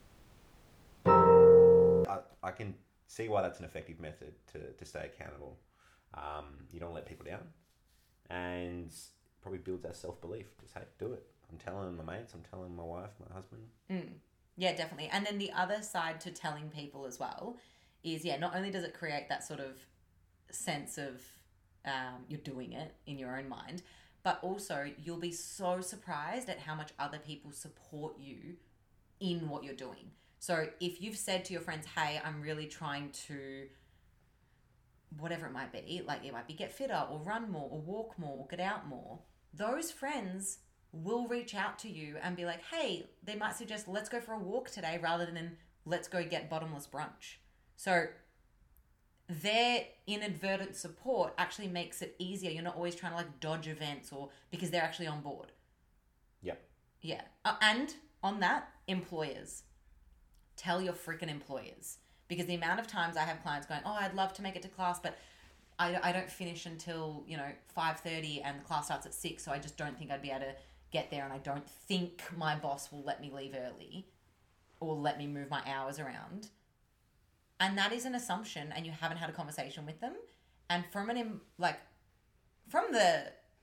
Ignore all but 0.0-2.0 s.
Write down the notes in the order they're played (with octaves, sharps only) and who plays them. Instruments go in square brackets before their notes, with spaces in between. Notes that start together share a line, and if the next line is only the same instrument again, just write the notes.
[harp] F1 C4 G4 A#4 A#5 E6